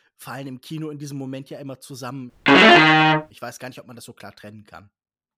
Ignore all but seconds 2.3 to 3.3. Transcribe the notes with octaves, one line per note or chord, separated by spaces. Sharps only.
C#3
F#3
A3
F4
D#3